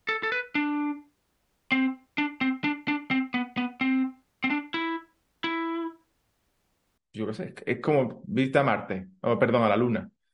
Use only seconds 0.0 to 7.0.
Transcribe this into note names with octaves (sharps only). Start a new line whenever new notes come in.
A4
A4
B4
D4
C4
D4
C4
D4
D4
C4
B3
B3
C4
C4
D4
E4
E4